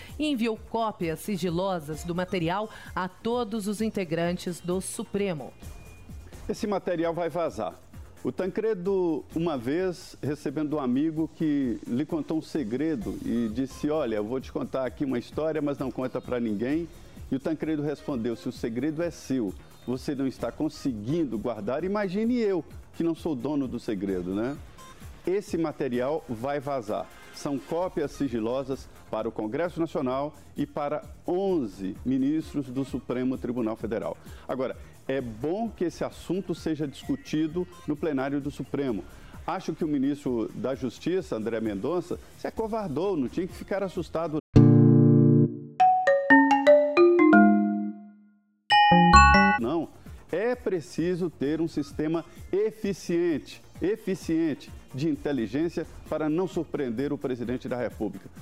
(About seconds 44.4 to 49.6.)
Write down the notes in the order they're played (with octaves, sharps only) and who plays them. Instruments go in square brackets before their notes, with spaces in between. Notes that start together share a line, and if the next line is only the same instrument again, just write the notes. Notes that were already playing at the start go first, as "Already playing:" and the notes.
[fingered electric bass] A#2 D3
[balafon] F#5
C#5
C#4
G#5
D5
F4
D#4
G#3
[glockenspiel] G#5 A#6 F#7
[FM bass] F3 [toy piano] D4
[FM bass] C#2 [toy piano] C#6 [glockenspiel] F#6 E7
[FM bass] G3 [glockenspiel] B6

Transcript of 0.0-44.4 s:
e enviou cópias sigilosas do material a todos os integrantes do Supremo. Esse material vai vazar. O Tancredo, uma vez, recebendo um amigo que lhe contou um segredo e disse: Olha, eu vou te contar aqui uma história, mas não conta para ninguém. E o Tancredo respondeu: Se o segredo é seu, você não está conseguindo guardar, imagine eu, que não sou dono do segredo, né? Esse material vai vazar. São cópias sigilosas para o Congresso Nacional e para 11 ministros do Supremo Tribunal Federal. Agora, é bom que esse assunto seja discutido no plenário do Supremo. Acho que o ministro da Justiça, André Mendonça, se acovardou, não tinha que ficar assustado,